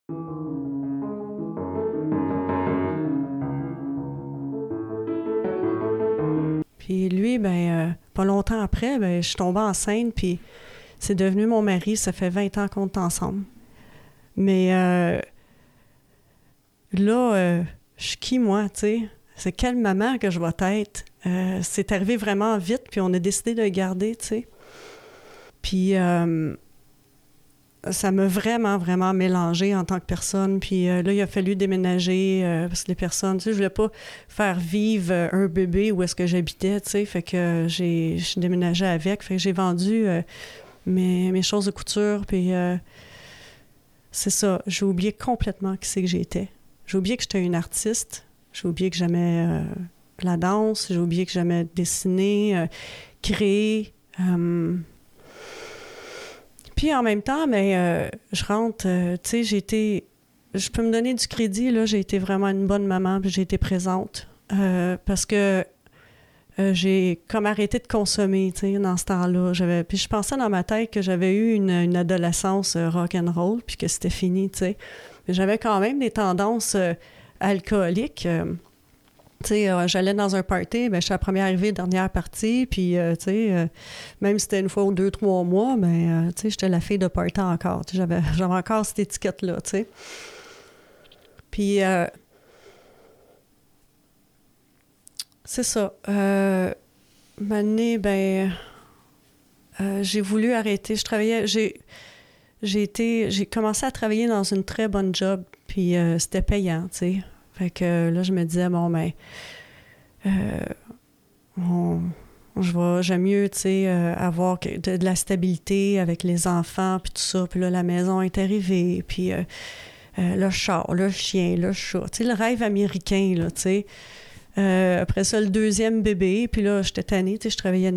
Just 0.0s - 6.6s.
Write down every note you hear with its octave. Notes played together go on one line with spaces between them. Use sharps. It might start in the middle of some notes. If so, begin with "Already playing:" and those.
E3
D#2
C#3
C#3
C#3
G#3
G#3
E3
F#2
A3
D#3
F#2
F#2
F#2
F#2
D#3
C#3
C#3
C#2
E3
C#3
C#2
C#2
C#3
A3
A2
A3
E4
A3
F#3
A2
A3
A3
D#2
D#3